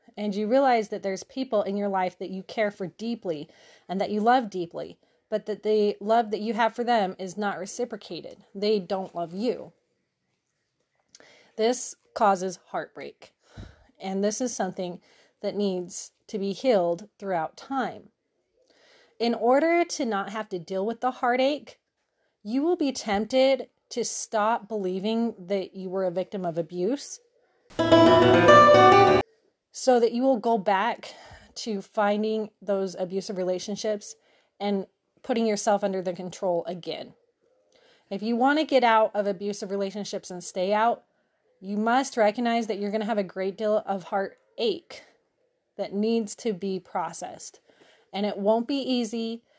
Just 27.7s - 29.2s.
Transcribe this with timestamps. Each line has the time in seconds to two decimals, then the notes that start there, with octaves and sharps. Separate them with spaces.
27.79 E4
27.92 E4
28.06 F2
28.22 B2
28.34 F3
28.48 D5
28.74 F#4
28.92 G4
29.07 D2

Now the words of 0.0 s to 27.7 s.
and you realize that there's people in your life that you care for deeply and that you love deeply but that the love that you have for them is not reciprocated. They don't love you. This causes heartbreak. And this is something that needs to be healed throughout time. In order to not have to deal with the heartache, you will be tempted to stop believing that you were a victim of abuse